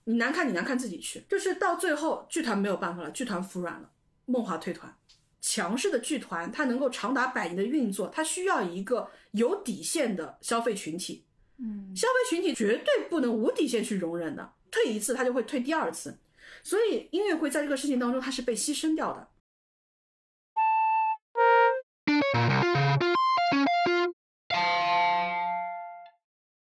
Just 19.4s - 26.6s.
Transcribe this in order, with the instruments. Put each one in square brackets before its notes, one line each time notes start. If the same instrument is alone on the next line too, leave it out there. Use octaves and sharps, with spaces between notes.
[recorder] A5
[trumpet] A#4 [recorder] C5
[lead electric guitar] D4
C#5
A#2
C2
F4
C#3
F4
C6
F5
C#4
F5
F4
[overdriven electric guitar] F5 A5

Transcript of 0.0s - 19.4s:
你难看你难看自己去，就是到最后剧团没有办法了，剧团服软了，梦华退团。强势的剧团，它能够长达百年的运作，它需要一个有底线的消费群体。嗯，消费群体绝对不能无底线去容忍的，退一次他就会退第二次。所以音乐会在这个事情当中，它是被牺牲掉的。